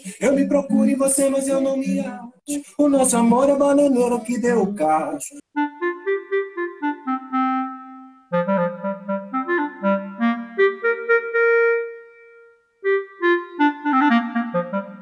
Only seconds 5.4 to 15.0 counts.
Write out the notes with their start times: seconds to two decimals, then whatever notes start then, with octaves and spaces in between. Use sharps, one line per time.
5.57 D4
5.82 F4
6.07 G4
6.32 G4
6.57 F4
6.82 D4
7.07 C4
7.33 C4
8.33 F3
8.48 G3
8.58 F3
8.83 G3
9.08 G3
9.33 C4
9.47 F4
9.58 D4
9.83 G3
10.21 A#3
10.58 G4
10.84 A#4
11.09 A#4
11.34 A#4
12.85 G4
13.22 F4
13.60 D4
13.85 D4
13.93 C4
14.01 D4
14.10 A#3
14.35 A#3
14.54 F3
14.73 G3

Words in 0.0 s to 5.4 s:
Eu me procuro em você, mas eu não me acho. O nosso amor é bananeiro que deu cacho.